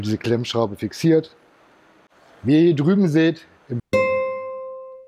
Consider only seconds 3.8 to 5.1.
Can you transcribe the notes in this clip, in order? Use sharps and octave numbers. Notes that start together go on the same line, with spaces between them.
C5